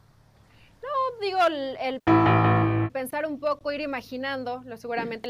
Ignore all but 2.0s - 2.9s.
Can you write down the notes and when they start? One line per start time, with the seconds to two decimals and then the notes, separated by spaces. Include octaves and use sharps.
2.07 A1 E4
2.26 A1
2.44 A1
2.63 A1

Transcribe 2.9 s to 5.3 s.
pensar un poco, ir imaginando, lo, seguramente